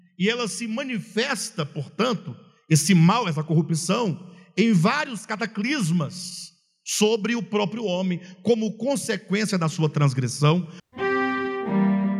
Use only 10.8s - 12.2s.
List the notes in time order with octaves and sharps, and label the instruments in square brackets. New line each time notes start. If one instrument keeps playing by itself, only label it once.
[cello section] C4 G4
E3 G3 A#3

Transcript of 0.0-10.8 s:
e ela se manifesta, portanto, esse mal, essa corrupção, em vários cataclismas sobre o próprio homem, como consequência da sua transgressão,